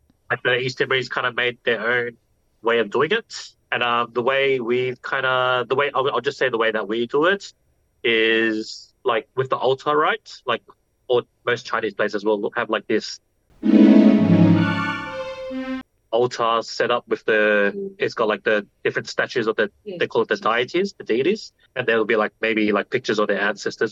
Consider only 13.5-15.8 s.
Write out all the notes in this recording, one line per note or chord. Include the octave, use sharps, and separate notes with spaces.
G#3 A3 B3 C#4 D#4 E4
G#2 E3 F3 C#4 D#4
A5 C#6 D6 F6 F#6
C5
C4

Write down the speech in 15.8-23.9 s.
altar set up with the it's got like the different statues of the they call it the deities, the deities, and there'll be like maybe like pictures of their ancestors